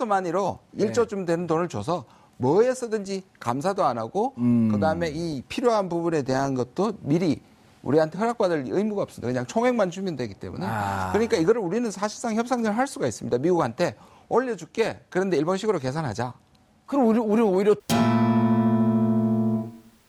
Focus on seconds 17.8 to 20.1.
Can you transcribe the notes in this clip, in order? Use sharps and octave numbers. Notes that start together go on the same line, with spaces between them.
A#2 A3 E4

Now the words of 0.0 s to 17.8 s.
마니로 1조쯤 되는 돈을 줘서 뭐에 쓰든지 감사도 안 하고 음. 그다음에 이 필요한 부분에 대한 것도 미리 우리한테 허락받을 의무가 없습니다. 그냥 총액만 주면 되기 때문에. 아. 그러니까 이거를 우리는 사실상 협상을 할 수가 있습니다. 미국한테 올려줄게. 그런데 일본식으로 계산하자. 그럼 우리, 우리 오히려